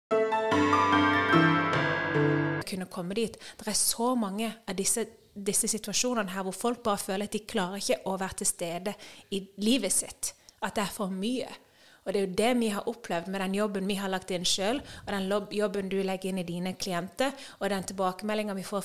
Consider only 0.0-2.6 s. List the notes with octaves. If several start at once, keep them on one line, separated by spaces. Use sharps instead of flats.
A3 E5
A5
G2 B5
D6
G2 G6
A6
G6
E3 E6
G1
D3